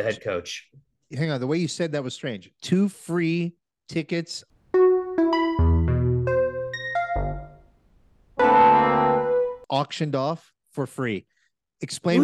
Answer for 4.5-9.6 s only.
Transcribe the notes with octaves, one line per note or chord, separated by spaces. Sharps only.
F#4
E4
B5
E2
B2
C5
A#6
F5
G1
D2 A#3 C4 A4 B4 A5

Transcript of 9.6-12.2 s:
auctioned off for free. Explain.